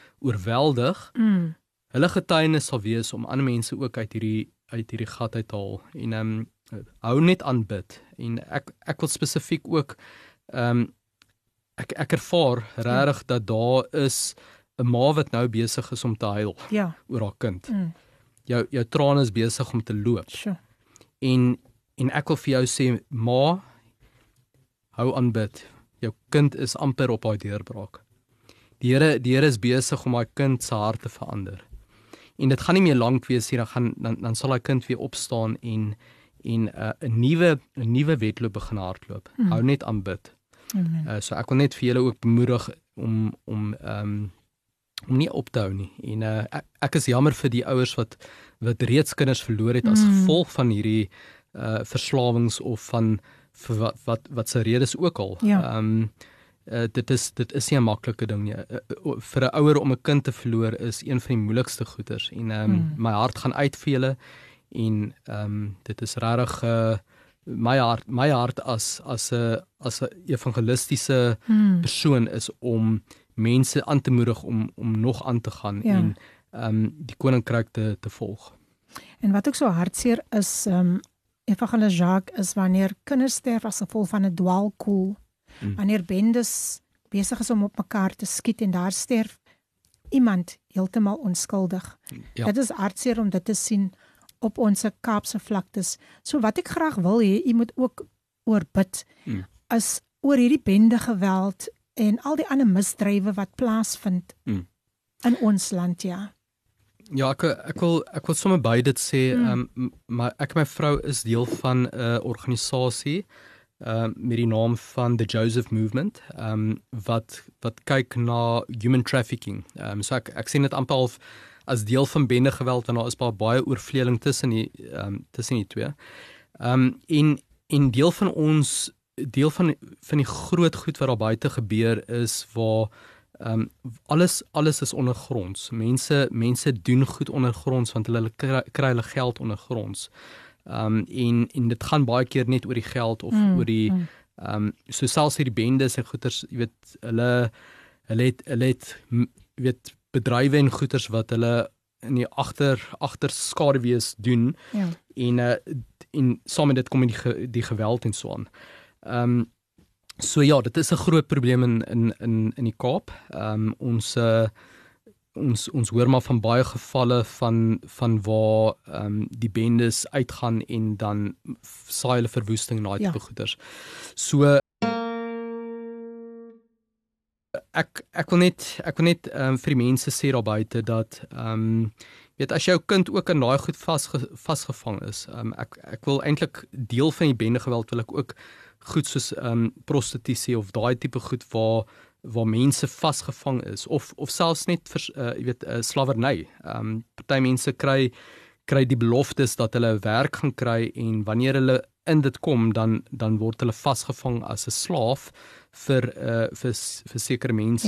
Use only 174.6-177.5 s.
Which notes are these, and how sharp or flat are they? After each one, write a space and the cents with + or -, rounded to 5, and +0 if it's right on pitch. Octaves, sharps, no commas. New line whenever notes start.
A#3 -15 A#5 -15